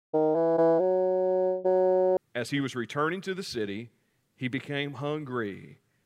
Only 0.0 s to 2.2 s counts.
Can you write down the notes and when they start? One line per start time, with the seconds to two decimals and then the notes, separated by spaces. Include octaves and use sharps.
0.14 D#3
0.35 E3
0.58 E3
0.80 F#3
1.65 F#3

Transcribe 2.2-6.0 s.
as he was returning to the city, he became hungry.